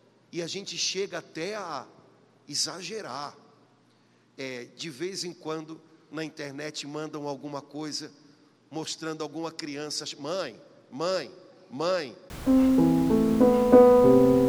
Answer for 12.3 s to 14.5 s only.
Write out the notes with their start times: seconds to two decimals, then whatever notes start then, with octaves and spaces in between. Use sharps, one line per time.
12.46 C4
12.78 E3
13.10 A3
13.40 B3
13.72 B3
14.04 C3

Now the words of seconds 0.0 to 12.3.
e a gente chega até a exagerar. É, de vez em quando na internet mandam alguma coisa mostrando alguma criança, mãe, mãe, mãe,